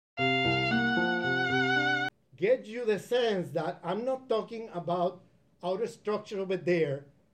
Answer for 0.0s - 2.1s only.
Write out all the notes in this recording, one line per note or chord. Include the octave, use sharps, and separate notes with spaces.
C3 F5
C2
A#3 F#5
F3
C3 F#5
C3
D4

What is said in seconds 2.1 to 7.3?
get you the sense that I'm not talking about outer structure over there